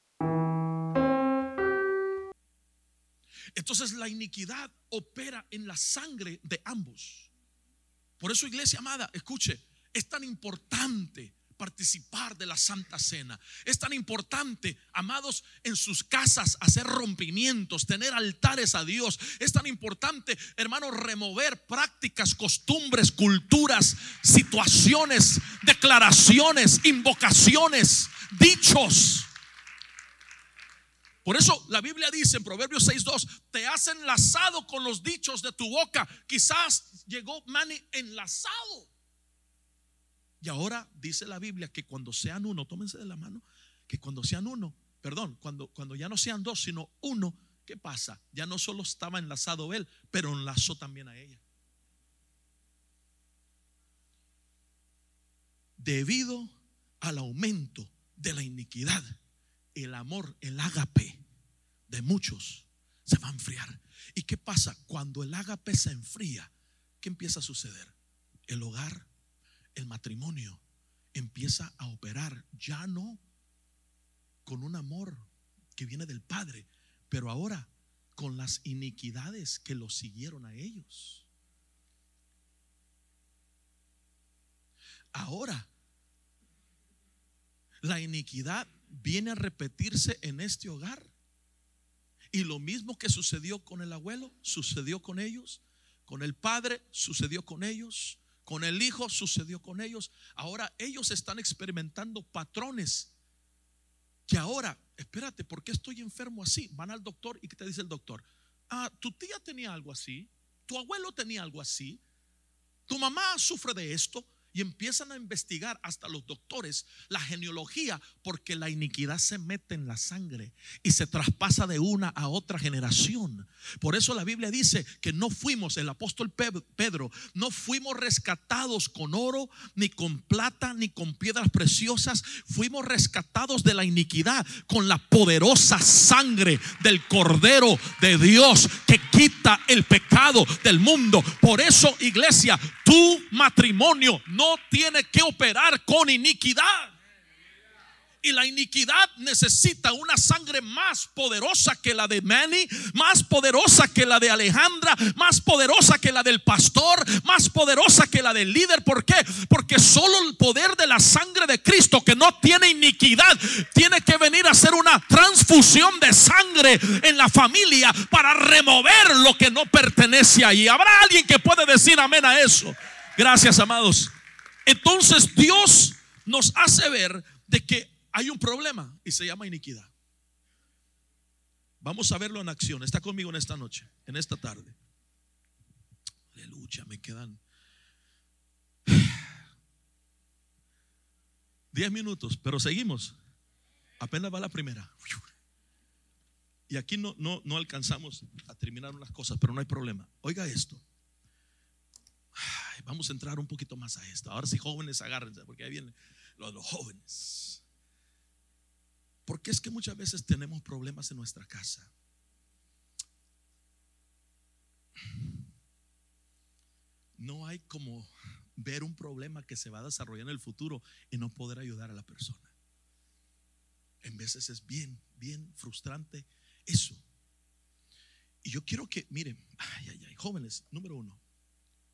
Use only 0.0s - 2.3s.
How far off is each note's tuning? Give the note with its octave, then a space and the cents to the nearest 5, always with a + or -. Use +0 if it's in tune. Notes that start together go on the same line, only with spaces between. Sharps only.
E3 -30
C4 +30
G4 -30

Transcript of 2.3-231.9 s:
Entonces la iniquidad opera en la sangre de ambos. Por eso, iglesia amada, escuche, es tan importante participar de la Santa Cena. Es tan importante, amados, en sus casas hacer rompimientos, tener altares a Dios. Es tan importante, hermanos, remover prácticas, costumbres, culturas, situaciones, declaraciones, invocaciones, dichos por eso la Biblia dice en Proverbios 6.2, te has enlazado con los dichos de tu boca. Quizás llegó Mani enlazado. Y ahora dice la Biblia que cuando sean uno, tómense de la mano, que cuando sean uno, perdón, cuando, cuando ya no sean dos, sino uno, ¿qué pasa? Ya no solo estaba enlazado él, pero enlazó también a ella. Debido al aumento de la iniquidad el amor, el ágape de muchos se va a enfriar. ¿Y qué pasa? Cuando el ágape se enfría, ¿qué empieza a suceder? El hogar, el matrimonio empieza a operar ya no con un amor que viene del Padre, pero ahora con las iniquidades que los siguieron a ellos. Ahora, la iniquidad viene a repetirse en este hogar. Y lo mismo que sucedió con el abuelo, sucedió con ellos, con el padre, sucedió con ellos, con el hijo, sucedió con ellos. Ahora ellos están experimentando patrones que ahora, espérate, ¿por qué estoy enfermo así? Van al doctor y ¿qué te dice el doctor? Ah, tu tía tenía algo así, tu abuelo tenía algo así, tu mamá sufre de esto, y empiezan a investigar hasta los doctores la genealogía porque la iniquidad se mete en la sangre y se traspasa de una a otra generación. Por eso la Biblia dice que no fuimos, el apóstol Pedro, no fuimos rescatados con oro, ni con plata, ni con piedras preciosas, fuimos rescatados de la iniquidad con la poderosa sangre del Cordero de Dios que quita el pecado del mundo. Por eso, iglesia, tu matrimonio no tiene que operar con iniquidad. Y la iniquidad necesita una sangre más poderosa que la de Manny, más poderosa que la de Alejandra, más poderosa que la del pastor, más poderosa que la del líder. ¿Por qué? Porque solo el poder de la sangre de Cristo que no tiene iniquidad tiene que venir a hacer una transfusión de sangre en la familia para remover lo que no pertenece ahí. ¿Habrá alguien que puede decir amén a eso? Gracias, amados. Entonces Dios nos hace ver de que hay un problema y se llama iniquidad. Vamos a verlo en acción. Está conmigo en esta noche, en esta tarde. Aleluya, me quedan 10 minutos, pero seguimos. Apenas va la primera. Y aquí no, no, no alcanzamos a terminar unas cosas, pero no hay problema. Oiga esto. Vamos a entrar un poquito más a esto. Ahora sí, jóvenes, agárrense, porque ahí vienen los, los jóvenes. Porque es que muchas veces tenemos problemas en nuestra casa. No hay como ver un problema que se va a desarrollar en el futuro y no poder ayudar a la persona. En veces es bien, bien frustrante eso. Y yo quiero que, miren, ay, ay, ay, jóvenes, número uno,